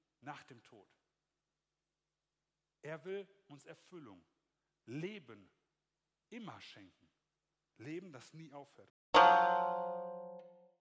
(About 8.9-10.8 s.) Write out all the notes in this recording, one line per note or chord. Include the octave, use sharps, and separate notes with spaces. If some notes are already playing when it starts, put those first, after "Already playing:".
F3 F#3